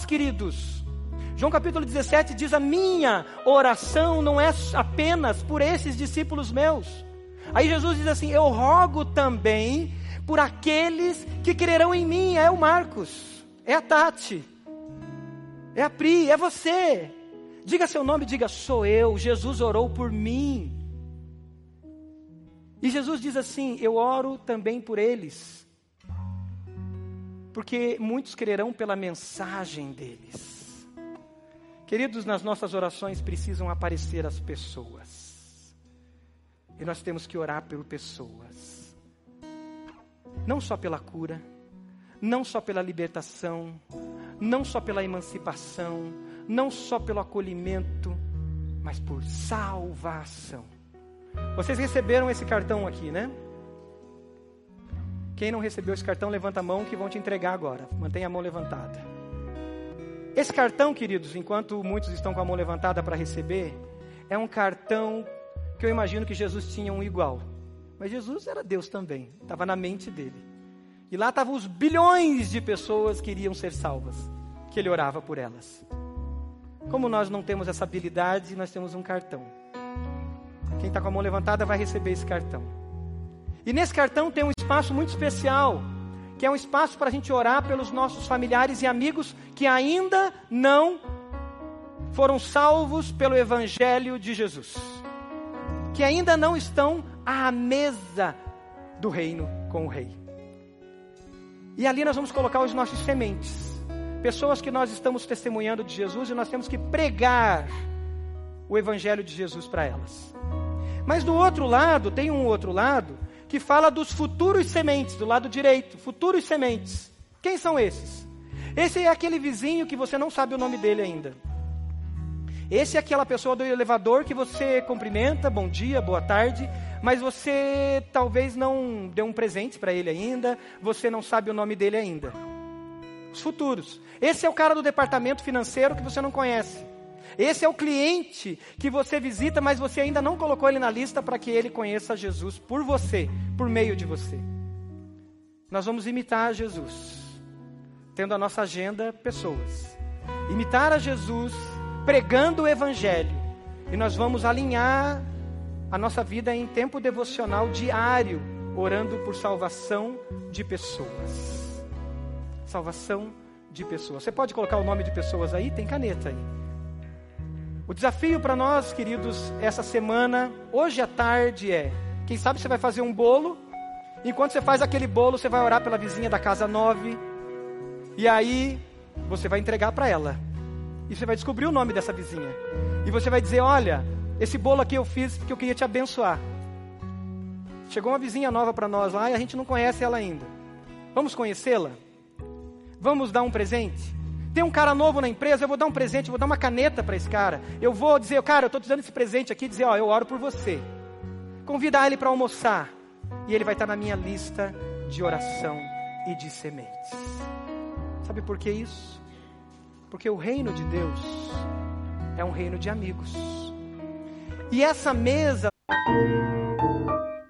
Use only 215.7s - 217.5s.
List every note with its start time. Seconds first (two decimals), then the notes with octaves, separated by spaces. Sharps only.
215.89 A5 B5 G6 A#6
216.06 C2 A#2 A#5
216.79 F1 C2 A5
217.08 D#5 D6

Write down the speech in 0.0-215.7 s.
queridos. João capítulo 17 diz: A minha oração não é apenas por esses discípulos meus. Aí Jesus diz assim: Eu rogo também por aqueles que crerão em mim. É o Marcos, é a Tati, é a Pri, é você. Diga seu nome, diga: Sou eu. Jesus orou por mim. E Jesus diz assim: Eu oro também por eles, porque muitos crerão pela mensagem deles. Queridos, nas nossas orações precisam aparecer as pessoas. E nós temos que orar por pessoas. Não só pela cura, não só pela libertação, não só pela emancipação, não só pelo acolhimento, mas por salvação. Vocês receberam esse cartão aqui, né? Quem não recebeu esse cartão, levanta a mão que vão te entregar agora. Mantenha a mão levantada. Esse cartão, queridos, enquanto muitos estão com a mão levantada para receber, é um cartão que eu imagino que Jesus tinha um igual. Mas Jesus era Deus também, estava na mente dele. E lá estavam os bilhões de pessoas que iriam ser salvas, que ele orava por elas. Como nós não temos essa habilidade, nós temos um cartão. Quem está com a mão levantada vai receber esse cartão. E nesse cartão tem um espaço muito especial que é um espaço para a gente orar pelos nossos familiares e amigos que ainda não foram salvos pelo Evangelho de Jesus, que ainda não estão à mesa do reino com o Rei. E ali nós vamos colocar os nossos sementes, pessoas que nós estamos testemunhando de Jesus e nós temos que pregar o Evangelho de Jesus para elas. Mas do outro lado, tem um outro lado, que fala dos futuros sementes, do lado direito, futuros sementes. Quem são esses? Esse é aquele vizinho que você não sabe o nome dele ainda. Esse é aquela pessoa do elevador que você cumprimenta, bom dia, boa tarde, mas você talvez não deu um presente para ele ainda, você não sabe o nome dele ainda. Os futuros. Esse é o cara do departamento financeiro que você não conhece. Esse é o cliente que você visita, mas você ainda não colocou ele na lista para que ele conheça Jesus por você, por meio de você. Nós vamos imitar Jesus, tendo a nossa agenda pessoas. Imitar a Jesus pregando o Evangelho. E nós vamos alinhar a nossa vida em tempo devocional diário, orando por salvação de pessoas. Salvação de pessoas. Você pode colocar o nome de pessoas aí? Tem caneta aí. O desafio para nós, queridos, essa semana, hoje à tarde é: quem sabe você vai fazer um bolo, enquanto você faz aquele bolo, você vai orar pela vizinha da casa 9, e aí você vai entregar para ela. E você vai descobrir o nome dessa vizinha. E você vai dizer: Olha, esse bolo aqui eu fiz porque eu queria te abençoar. Chegou uma vizinha nova para nós lá e a gente não conhece ela ainda. Vamos conhecê-la? Vamos dar um presente? Tem um cara novo na empresa, eu vou dar um presente, vou dar uma caneta para esse cara. Eu vou dizer, cara, eu estou te dando esse presente aqui, dizer, ó, eu oro por você. Convidar ele para almoçar. E ele vai estar na minha lista de oração e de sementes. Sabe por que isso? Porque o reino de Deus é um reino de amigos. E essa mesa